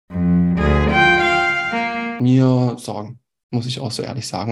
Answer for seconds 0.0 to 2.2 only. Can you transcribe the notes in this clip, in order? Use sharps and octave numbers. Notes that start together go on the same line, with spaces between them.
F2
D2 G#4
F4 G5
F5
A#3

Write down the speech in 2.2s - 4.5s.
mir Sorgen, muss ich auch so ehrlich sagen.